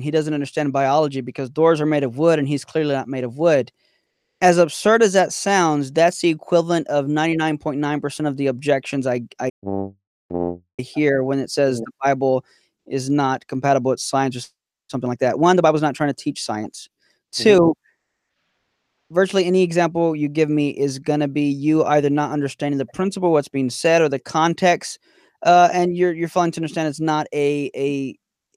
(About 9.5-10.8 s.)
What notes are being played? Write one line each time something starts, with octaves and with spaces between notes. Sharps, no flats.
G2
F2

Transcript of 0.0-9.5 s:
He doesn't understand biology because doors are made of wood, and he's clearly not made of wood." As absurd as that sounds, that's the equivalent of 99.9% of the objections I, I